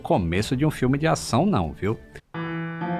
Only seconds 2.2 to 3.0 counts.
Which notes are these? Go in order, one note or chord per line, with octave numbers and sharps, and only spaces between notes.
E3
F3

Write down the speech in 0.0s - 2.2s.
começo de um filme de ação, não, viu?